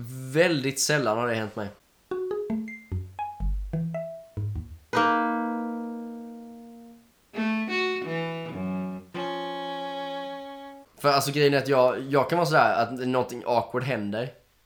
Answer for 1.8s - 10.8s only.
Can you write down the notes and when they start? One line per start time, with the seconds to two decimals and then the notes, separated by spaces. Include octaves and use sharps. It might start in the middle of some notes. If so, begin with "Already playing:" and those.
2.11 F#4
2.31 G#4
2.50 A3
2.68 C7
2.92 F#2
3.19 G#5
3.40 G1
3.73 E3
3.94 E5
4.37 G#2
4.56 D#2
4.93 A#3 D#4 B4
7.34 A3
7.71 F#4
8.05 E3
8.53 F#2
9.14 F3 C#4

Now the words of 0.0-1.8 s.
Väldigt sällan har det hänt mig.